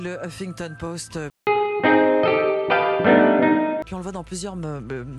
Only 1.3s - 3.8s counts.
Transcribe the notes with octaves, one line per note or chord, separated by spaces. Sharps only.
G#4
C4 D#4 G#4 G5
G4 A4 D#5
G4 B4 D#5 F5 G5 A5
G3 A3 B3 D4 D#4
D#4